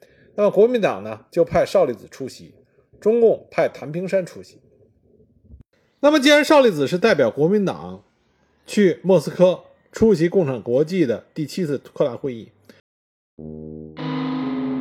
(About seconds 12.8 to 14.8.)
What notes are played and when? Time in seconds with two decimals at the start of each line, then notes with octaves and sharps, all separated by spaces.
13.38 D#2
13.98 E2 D#3 C4 B4
14.41 C#3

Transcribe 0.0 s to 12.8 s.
那么国民党呢就派邵力子出席，中共派谭平山出席。那么既然邵力子是代表国民党去莫斯科出席共产国际的第七次扩大会议，